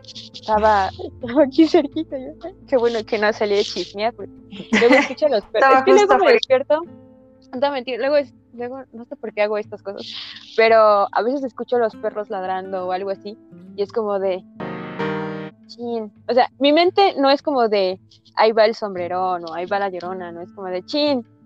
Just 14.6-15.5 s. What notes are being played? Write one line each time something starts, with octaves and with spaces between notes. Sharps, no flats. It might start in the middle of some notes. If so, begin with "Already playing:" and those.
Already playing: F2 C3 D#3 F#3 A#3 D#5
G2 D#3 G3 A#4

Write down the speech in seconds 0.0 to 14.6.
estaba, aquí cerquita. Yo, qué bueno que no salí de chismear, luego escucho los perros. es que luego me despierto, no mentir, luego, es, luego no sé por qué hago estas cosas, pero a veces escucho los perros ladrando o algo así, y es como de,